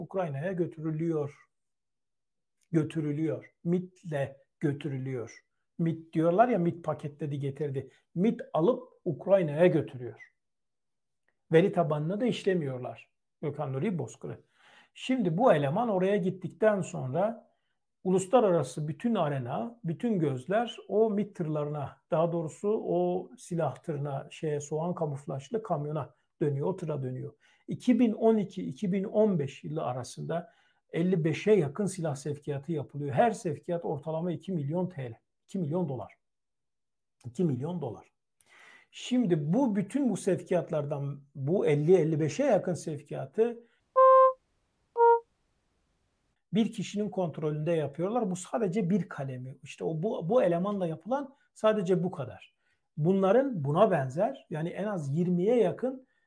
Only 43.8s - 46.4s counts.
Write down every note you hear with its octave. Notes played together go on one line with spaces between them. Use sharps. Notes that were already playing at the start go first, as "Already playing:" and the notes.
C5
A#4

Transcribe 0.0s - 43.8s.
Ukrayna'ya götürülüyor. Götürülüyor. MIT'le götürülüyor. MIT diyorlar ya MIT paketledi getirdi. MIT alıp Ukrayna'ya götürüyor. Veri tabanını da işlemiyorlar. Gökhan Nuri Bozkır'ı. Şimdi bu eleman oraya gittikten sonra uluslararası bütün arena, bütün gözler o MIT tırlarına, daha doğrusu o silah tırına, şeye soğan kamuflajlı kamyona dönüyor, o tıra dönüyor. 2012-2015 yılı arasında 55'e yakın silah sevkiyatı yapılıyor. Her sevkiyat ortalama 2 milyon TL. 2 milyon dolar. 2 milyon dolar. Şimdi bu bütün bu sevkiyatlardan bu 50-55'e yakın sevkiyatı